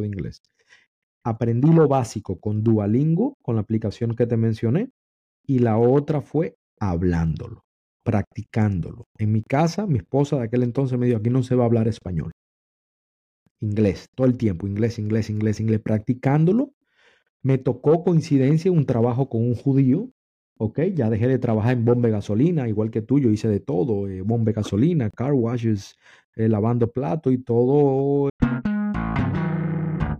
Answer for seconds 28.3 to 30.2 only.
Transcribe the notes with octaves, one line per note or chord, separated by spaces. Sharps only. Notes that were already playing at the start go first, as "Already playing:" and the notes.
C3 A#3 B3
G#3
A1
G2 C3 F3 B3
G2 D#3 F3 F#3
G#1 D2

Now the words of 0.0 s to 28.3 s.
de inglés. Aprendí lo básico con Duolingo, con la aplicación que te mencioné, y la otra fue hablándolo, practicándolo. En mi casa, mi esposa de aquel entonces me dijo, aquí no se va a hablar español inglés, todo el tiempo, inglés, inglés, inglés, inglés, practicándolo. Me tocó coincidencia un trabajo con un judío, ¿ok? Ya dejé de trabajar en bombe gasolina, igual que tú, yo hice de todo, eh, bombe gasolina, car washes, eh, lavando plato y todo